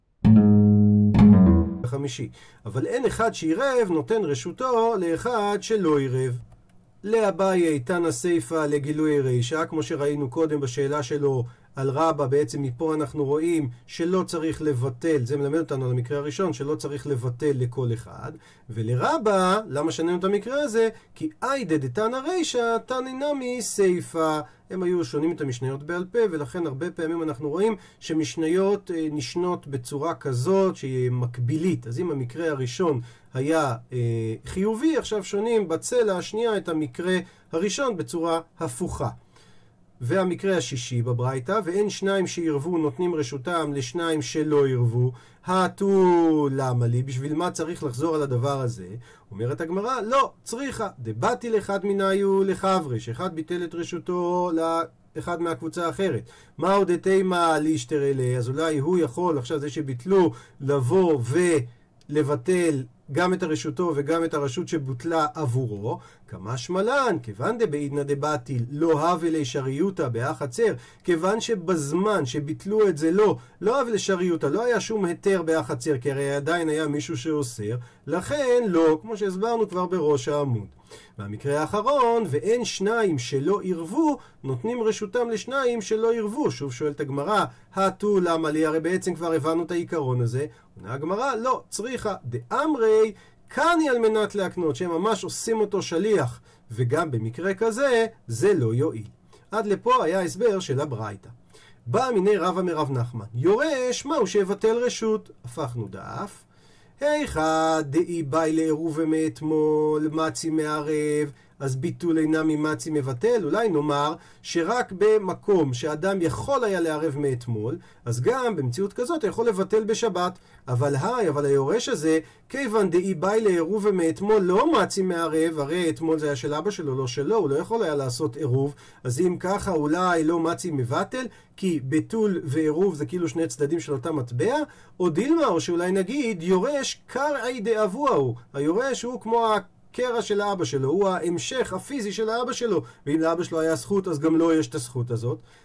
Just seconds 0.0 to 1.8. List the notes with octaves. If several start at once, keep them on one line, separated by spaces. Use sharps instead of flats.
A2
G#2
F#2
G#2
F#2
E2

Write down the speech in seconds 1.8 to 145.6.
החמישי. אבל אין אחד שירב עירב נותן רשותו לאחד שלא עירב. לאביי תנא סיפא לגילוי רישא, כמו שראינו קודם בשאלה שלו על רבא, בעצם מפה אנחנו רואים שלא צריך לבטל, זה מלמד אותנו על המקרה הראשון, שלא צריך לבטל לכל אחד. ולרבא, למה שנינו את המקרה הזה? כי איידא דתנא רישא, תנא נמי סיפא. הם היו שונים את המשניות בעל פה, ולכן הרבה פעמים אנחנו רואים שמשניות אה, נשנות בצורה כזאת שהיא מקבילית. אז אם המקרה הראשון היה אה, חיובי, עכשיו שונים בצלע השנייה את המקרה הראשון בצורה הפוכה. והמקרה השישי בברייתא, ואין שניים שירבו נותנים רשותם לשניים שלא ירבו, הטו למה לי? בשביל מה צריך לחזור על הדבר הזה? אומרת הגמרא, לא, צריכה, דבתי לאחד מניו לחברי, שאחד ביטל את רשותו לאחד מהקבוצה האחרת. מה עוד תימה לישתר אלה? אז אולי הוא יכול, עכשיו זה שביטלו, לבוא ולבטל גם את הרשותו וגם את הרשות שבוטלה עבורו, כמה שמלן, כיוון דבעידנא דבטיל לא הווה לשריותא בהחצר, כיוון שבזמן שביטלו את זה לא, לא הווה לשריותא, לא היה שום היתר בהחצר, כי הרי עדיין היה מישהו שאוסר, לכן לא, כמו שהסברנו כבר בראש העמוד. והמקרה האחרון, ואין שניים שלא ערבו, נותנים רשותם לשניים שלא ערבו. שוב שואלת הגמרא, הטו למה לי? הרי בעצם כבר הבנו את העיקרון הזה. עונה הגמרא, לא, צריכה דאמרי כאן היא על מנת להקנות, שהם ממש עושים אותו שליח, וגם במקרה כזה, זה לא יועיל. עד לפה היה הסבר של הברייתא. בא מיני רבא מרב נחמן, יורש, מהו שיבטל רשות? הפכנו דף. היכא דאי באי לעירובה מאתמול, מצי מערב, אז ביטול אינה ממצי מבטל, אולי נאמר שרק במקום שאדם יכול היה לערב מאתמול, אז גם במציאות כזאת אתה יכול לבטל בשבת. אבל היי, אבל היורש הזה, כיוון דאי באי לעירובה מאתמול לא מצי מערב, הרי אתמול זה היה של אבא שלו, לא שלו, הוא לא יכול היה לעשות עירוב, אז אם ככה אולי לא מצי מבטל, כי ביטול ועירוב זה כאילו שני צדדים של אותה מטבע, או דילמה, או שאולי נגיד יורש קרעי דאבוהו, היורש הוא כמו הקרע של האבא שלו, הוא ההמשך הפיזי של האבא שלו, ואם לאבא שלו היה זכות, אז גם לו לא יש את הזכות הזאת.